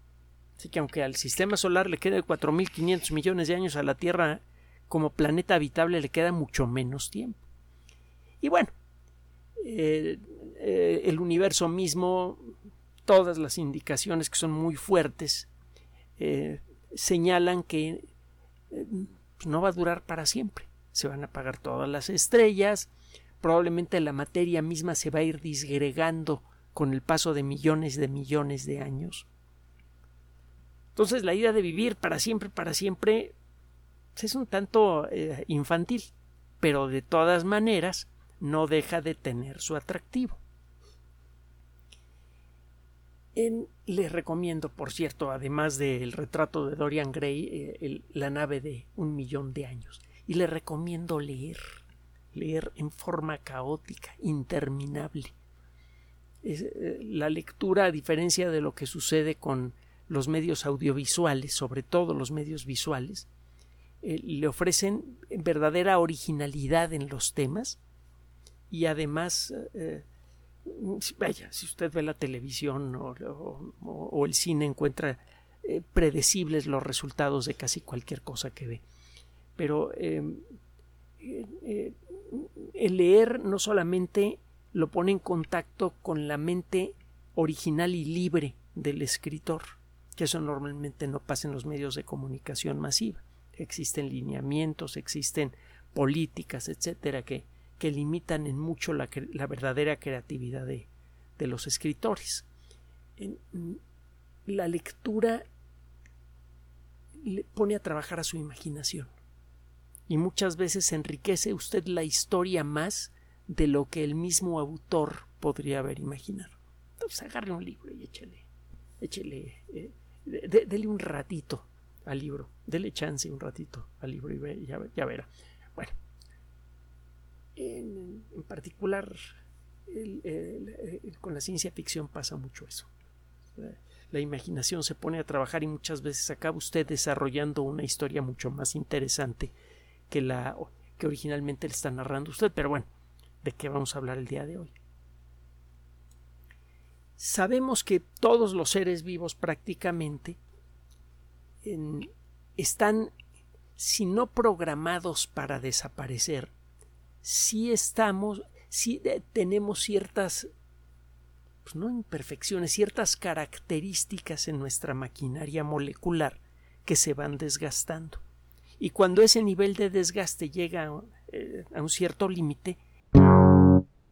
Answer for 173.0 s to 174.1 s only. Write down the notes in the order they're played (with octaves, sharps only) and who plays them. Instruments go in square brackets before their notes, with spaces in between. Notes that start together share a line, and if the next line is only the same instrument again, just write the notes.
[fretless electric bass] F#2 C#3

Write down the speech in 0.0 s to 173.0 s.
Así que aunque al sistema solar le quede 4.500 millones de años, a la Tierra como planeta habitable le queda mucho menos tiempo. Y bueno, eh, el universo mismo, todas las indicaciones que son muy fuertes, señalan que pues, no va a durar para siempre. Se van a apagar todas las estrellas, probablemente la materia misma se va a ir disgregando con el paso de millones de millones de años. Entonces la idea de vivir para siempre, para siempre, pues, es un tanto eh, infantil, pero de todas maneras no deja de tener su atractivo les recomiendo, por cierto, además del retrato de Dorian Gray, eh, la nave de un millón de años. Y le recomiendo leer, leer en forma caótica, interminable. Eh, la lectura, a diferencia de lo que sucede con los medios audiovisuales, sobre todo los medios visuales, eh, le ofrecen verdadera originalidad en los temas y además vaya, si usted ve la televisión o, el cine encuentra eh, predecibles los resultados de casi cualquier cosa que ve. Pero em, eh, el leer no solamente lo pone en contacto con la mente original y libre del escritor, que eso normalmente no pasa en los medios de comunicación masiva. Existen lineamientos, existen políticas, etcétera, que que limitan en mucho la, verdadera creatividad de, los escritores. la lectura le pone a trabajar a su imaginación y muchas veces enriquece usted la historia más de lo que el mismo autor podría haber imaginado. Entonces agarre un libro y échele, échele, eh, dele un ratito al libro, dele chance un ratito al libro y ya, ya verá. Bueno, en, particular, con la ciencia ficción pasa mucho eso. La imaginación se pone a trabajar y muchas veces acaba usted desarrollando una historia mucho más interesante que la que originalmente le está narrando usted. Pero bueno, ¿de qué vamos a hablar el día de hoy? Sabemos que todos los seres vivos prácticamente están, si no programados para desaparecer, si estamos, si tenemos ciertas, pues no imperfecciones, ciertas características en nuestra maquinaria molecular que se van desgastando. Y cuando ese nivel de desgaste llega eh, a un cierto límite,